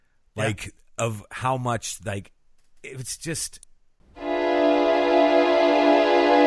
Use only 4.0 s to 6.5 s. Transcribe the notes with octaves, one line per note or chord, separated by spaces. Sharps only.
D4 F4 G#4 B4 E5